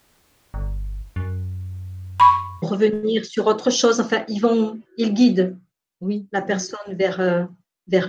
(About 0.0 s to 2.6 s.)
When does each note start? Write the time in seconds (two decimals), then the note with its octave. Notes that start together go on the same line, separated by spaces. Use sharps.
0.54 G1
1.16 F#2
2.20 B5 C#6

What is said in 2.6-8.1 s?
revenir sur autre chose. Enfin, ils vont, ils guident oui. la personne vers, vers